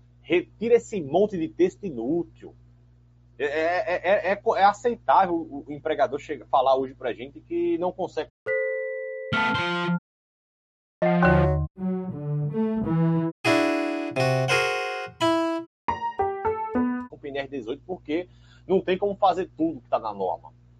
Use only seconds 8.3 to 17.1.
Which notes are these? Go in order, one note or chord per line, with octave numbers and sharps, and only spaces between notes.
A4 C5 B6
A3 B3 A5 F6
F3 C5
F3 D#5 F#5
D#2 D3 F#3 C6
F#3
D3
A3
E3
D4 E4 F#4 G#4
C3 F#4
F#4 G#4 A#4 C5 F#5
E4 B5
A#5
G4
A4
B3